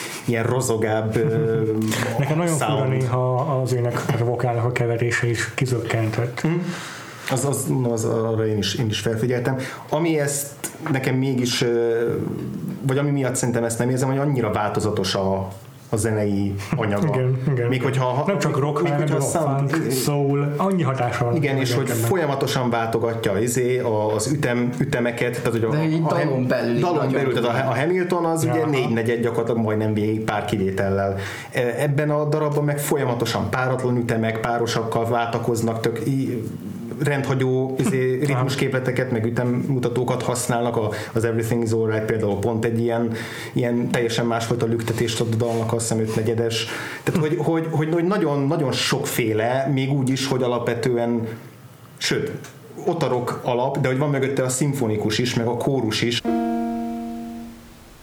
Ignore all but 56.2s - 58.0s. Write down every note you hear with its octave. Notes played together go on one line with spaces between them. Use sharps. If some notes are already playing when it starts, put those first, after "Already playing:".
A#3 E4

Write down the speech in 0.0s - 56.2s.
ilyen rozogább Nekem nagyon fura néha az ének, a vokálnak a keverése is kizökkentett. Mm. Az, az, az, arra én is, én is felfigyeltem. Ami ezt nekem mégis, vagy ami miatt szerintem ezt nem érzem, hogy annyira változatos a, a zenei anyaga. Igen, igen. Még hogyha, nem csak rock, még, hanem rock, sound, funk, soul, annyi hatása van. Igen, és hogy ebben. folyamatosan váltogatja izé, az ütem, ütemeket. Tehát, hogy a, De a, a dalon belül. Dalon belül, tehát a, Hamilton az ja. ugye négy negyed gyakorlatilag majdnem végig pár kivétellel. E, ebben a darabban meg folyamatosan páratlan ütemek, párosakkal váltakoznak, tök rendhagyó izé, ritmusképleteket, meg ütemmutatókat használnak, az Everything is Alright például pont egy ilyen, ilyen teljesen másfajta lüktetést ad a dalnak, azt hiszem ötnegyedes. Tehát, hogy, hogy, hogy, hogy nagyon, nagyon sokféle, még úgy is, hogy alapvetően sőt, ott a rock alap, de hogy van mögötte a szimfonikus is, meg a kórus is,